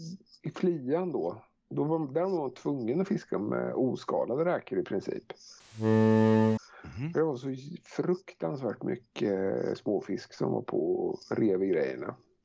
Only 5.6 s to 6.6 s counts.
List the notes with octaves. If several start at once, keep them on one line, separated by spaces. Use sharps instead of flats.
A2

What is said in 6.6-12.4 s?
Mhm. Det var så fruktansvärt mycket småfisk som var på och rev i grejerna.